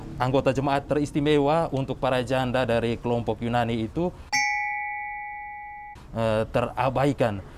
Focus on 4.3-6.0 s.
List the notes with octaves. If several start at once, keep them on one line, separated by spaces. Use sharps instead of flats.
G#5 B6 C#7 D7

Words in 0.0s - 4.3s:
anggota jemaat teristimewa untuk para janda dari kelompok Yunani itu